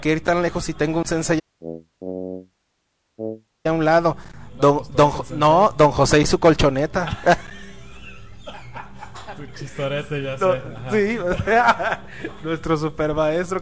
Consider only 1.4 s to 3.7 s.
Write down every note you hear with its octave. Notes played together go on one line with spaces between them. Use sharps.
E2
F#2
A2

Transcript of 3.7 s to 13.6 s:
a un lado? Don, don, no, don José y su colchoneta. Chistorete, ya No, sé. Ajá. sí, nuestro super maestro